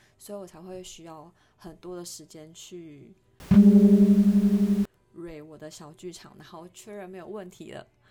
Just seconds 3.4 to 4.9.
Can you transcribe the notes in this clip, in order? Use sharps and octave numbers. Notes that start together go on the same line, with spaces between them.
G3 G#3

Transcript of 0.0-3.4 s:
所以我才会需要很多的时间去。